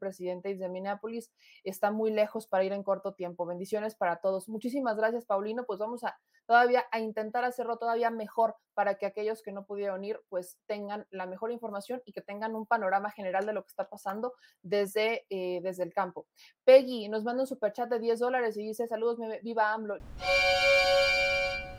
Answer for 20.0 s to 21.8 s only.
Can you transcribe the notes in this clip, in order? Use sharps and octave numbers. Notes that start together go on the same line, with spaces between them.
C#5 F#5 F6 G6 D7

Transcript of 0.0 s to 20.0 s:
presidente de Minneapolis. Está muy lejos para ir en corto tiempo. Bendiciones para todos. Muchísimas gracias, Paulino. Pues vamos a todavía a intentar hacerlo todavía mejor para que aquellos que no pudieron ir, pues tengan la mejor información y que tengan un panorama general de lo que está pasando desde, eh, desde el campo. Peggy nos manda un superchat de 10 dólares y dice, saludos, viva AMLO.